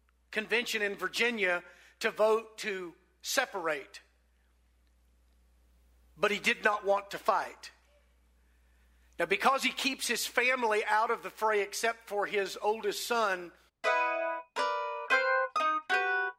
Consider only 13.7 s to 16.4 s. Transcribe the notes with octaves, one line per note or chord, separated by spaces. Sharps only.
E4 B4 D#5 F#5
A#4 B4 D5
B4 C5 G5 F6
D#4 D#6
F#4 G4 B4